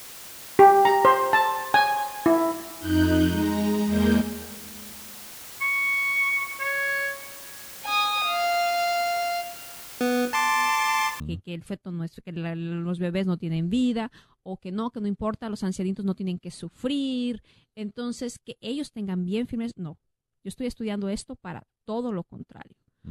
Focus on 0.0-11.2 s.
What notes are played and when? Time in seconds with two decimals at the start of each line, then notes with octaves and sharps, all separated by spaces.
0.59 G4
0.85 A#5
1.05 C5
1.33 A5
1.74 G#5
2.26 E4
2.79 F2 D#4 F#6 G6
3.29 G#3 A#5
3.85 E2 G#3 A#3 G6
5.61 C#6
6.59 C#5
7.85 G#5 D#6
8.26 F5
10.01 B3
10.33 A5 C6 D6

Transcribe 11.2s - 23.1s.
que, el feto no es, que los bebés no tienen vida, o que no, que no importa, los ancianitos no tienen que sufrir. Entonces, que ellos tengan bien firmes, no. Yo estoy estudiando esto para todo lo contrario,